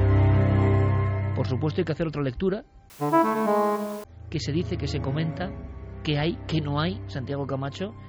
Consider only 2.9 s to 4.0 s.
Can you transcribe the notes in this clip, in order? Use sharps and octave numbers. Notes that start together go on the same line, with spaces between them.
D3
E4
A3
A3
G#3